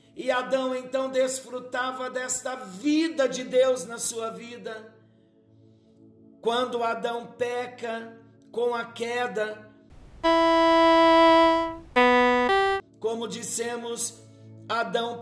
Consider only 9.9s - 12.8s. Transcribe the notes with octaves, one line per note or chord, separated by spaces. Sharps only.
E4
B3
G4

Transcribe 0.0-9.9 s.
E Adão então desfrutava desta vida de Deus na sua vida. Quando Adão peca com a queda,